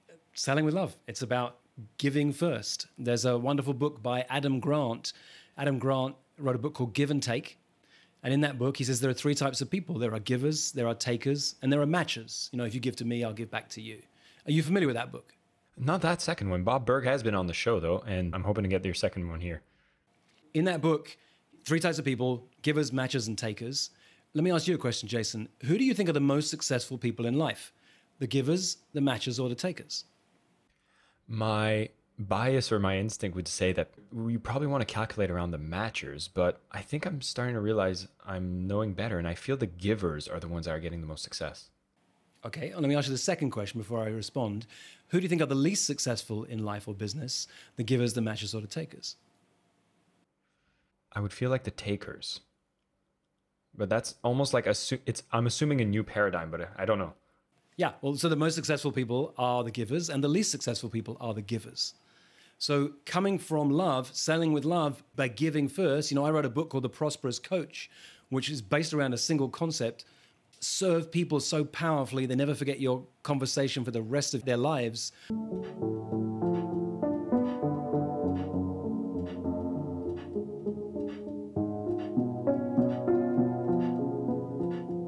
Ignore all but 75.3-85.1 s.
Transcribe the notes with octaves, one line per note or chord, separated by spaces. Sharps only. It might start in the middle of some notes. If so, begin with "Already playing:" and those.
Already playing: D3 A3
F#3
A2
A2
F3
F3
D4
B3
D3
D3
F#2
F#2
A3
F2
F2
D3
F4
G#3
G#3
D4
D4
G#2
F4
B2
C#4
B2
F4
B2
F3
C#3
B3
F3
F3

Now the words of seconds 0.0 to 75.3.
selling with love. It's about giving first. There's a wonderful book by Adam Grant. Adam Grant wrote a book called Give and Take. And in that book, he says there are three types of people there are givers, there are takers, and there are matchers. You know, if you give to me, I'll give back to you. Are you familiar with that book? Not that second one. Bob Burg has been on the show though, and I'm hoping to get your second one here. In that book, three types of people givers, matchers, and takers. Let me ask you a question, Jason. Who do you think are the most successful people in life? The givers, the matchers, or the takers? My bias or my instinct would say that we probably want to calculate around the matchers, but I think I'm starting to realize I'm knowing better, and I feel the givers are the ones that are getting the most success. Okay, and let me ask you the second question before I respond. Who do you think are the least successful in life or business? The givers, the matchers, or the takers? I would feel like the takers. But that's almost like assu- it's I'm assuming a new paradigm, but I don't know. Yeah, well, so the most successful people are the givers, and the least successful people are the givers. So, coming from love, selling with love by giving first, you know, I wrote a book called The Prosperous Coach, which is based around a single concept serve people so powerfully they never forget your conversation for the rest of their lives,